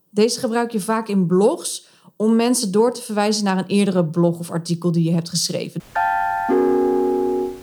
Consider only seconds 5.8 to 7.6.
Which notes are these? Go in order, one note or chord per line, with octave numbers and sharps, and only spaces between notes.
F5 G5 A5 F6 G6 A6
B3 C#4 F#4 G#4 A#4 G#5